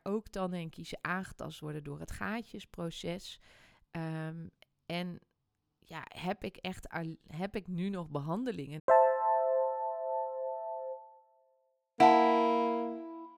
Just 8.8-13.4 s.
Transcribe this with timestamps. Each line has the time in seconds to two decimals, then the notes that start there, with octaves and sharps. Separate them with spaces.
8.88 C5 E5 A5
12.00 A#3 E4 F#5 A5